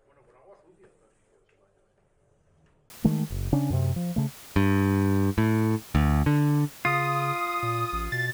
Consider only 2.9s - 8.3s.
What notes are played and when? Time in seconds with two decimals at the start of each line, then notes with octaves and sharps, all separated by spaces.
3.04 D#3 G#3 A3
3.30 F#1
3.52 C#3 C#4 D4
3.70 F#2 C3
3.96 F3
4.16 C#3 A3
4.56 G2
5.38 A2
5.95 D2
6.26 D3
6.85 C#3 F4 D#6
7.63 A#2
7.93 A1
8.12 B2 A6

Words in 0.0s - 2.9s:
Bueno, con agua sucia, está bien que se vaya. Si